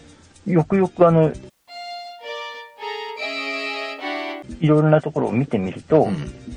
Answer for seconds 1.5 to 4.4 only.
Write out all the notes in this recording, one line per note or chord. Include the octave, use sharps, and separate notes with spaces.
F5
A#4 D5
G#4 A4 A#5
C#4 G#4 D#5 E5 E6 D7
D4 E4 F#4 G4 F#5